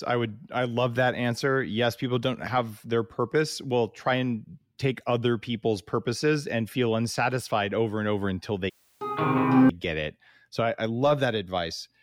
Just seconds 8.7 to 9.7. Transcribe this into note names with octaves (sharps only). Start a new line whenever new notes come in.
G#4
C3 D#3
C3 E3
C4